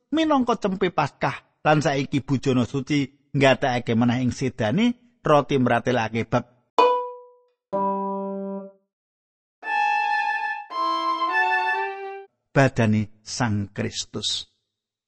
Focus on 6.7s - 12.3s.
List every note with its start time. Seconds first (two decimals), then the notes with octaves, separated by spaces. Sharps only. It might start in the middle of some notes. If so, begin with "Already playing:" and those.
6.78 B4
7.73 G3
9.65 G#5 A5
10.72 E4 C6
11.30 F#4 A5
11.74 G4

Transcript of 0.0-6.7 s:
minangka cempe Paskah lan saiki bujana suci nggatekake menah ing sedane roti mratelake bab